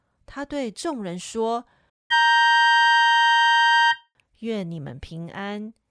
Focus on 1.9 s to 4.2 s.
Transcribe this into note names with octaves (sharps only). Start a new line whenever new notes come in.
A#5 G6